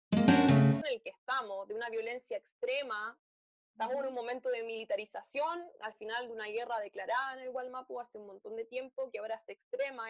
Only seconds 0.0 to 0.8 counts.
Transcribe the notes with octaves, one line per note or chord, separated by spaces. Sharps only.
G#3 A#3
C#4 D4 F#4 A#4 C5 C#5
C#3 A3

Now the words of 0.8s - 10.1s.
en el que estamos, de una violencia extrema, estamos en un momento de militarización, al final de una guerra declarada en el Gualmapu hace un montón de tiempo, que ahora se extrema